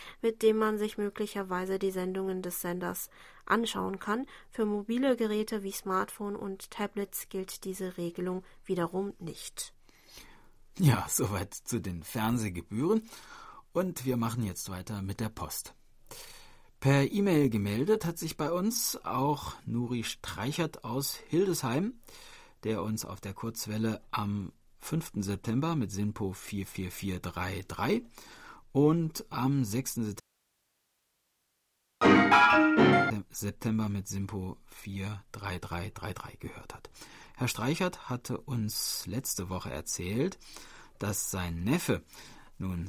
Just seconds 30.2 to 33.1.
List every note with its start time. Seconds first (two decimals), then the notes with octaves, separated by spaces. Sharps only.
32.01 C2 G2 G#3 D#4 A#4 D#6
32.14 F5 A#6 C#7
32.32 G#5 B5 D6 E6 F6 D7
32.50 D#4 E7
32.77 G#1 C#2 F#3 A3
32.93 F5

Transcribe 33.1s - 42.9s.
September mit Simpo 43333 gehört hat. Herr Streichert hatte uns letzte Woche erzählt, dass sein Neffe nun